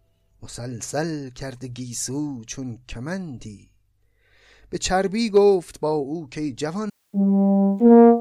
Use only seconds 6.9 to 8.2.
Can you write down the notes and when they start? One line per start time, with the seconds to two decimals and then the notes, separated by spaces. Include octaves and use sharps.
7.15 G3
7.81 A#3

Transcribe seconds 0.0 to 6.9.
مسلسل کرده گیسو چون کمندی. به چربی گفت با او که جوان